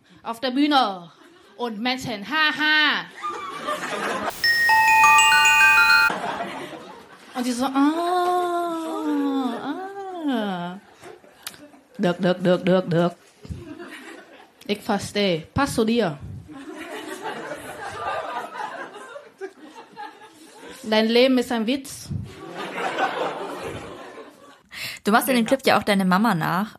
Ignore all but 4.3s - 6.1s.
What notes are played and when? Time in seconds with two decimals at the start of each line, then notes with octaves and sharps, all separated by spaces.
4.44 A#6
4.69 A5
4.88 D#7
5.04 D6
5.18 F7
5.32 F#6
5.45 D#7
5.61 G6
5.77 F6
5.90 F#6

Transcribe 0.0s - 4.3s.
auf der Bühne und Menschen, haha.